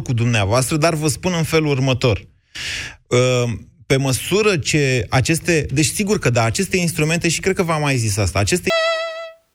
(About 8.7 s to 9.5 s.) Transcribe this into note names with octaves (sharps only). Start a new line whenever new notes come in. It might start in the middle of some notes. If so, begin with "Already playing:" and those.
Already playing: E5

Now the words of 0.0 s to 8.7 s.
cu dumneavoastră, dar vă spun în felul următor. Ehm, pe măsură ce aceste... Deci sigur că da, aceste instrumente, și cred că v-am mai zis asta, aceste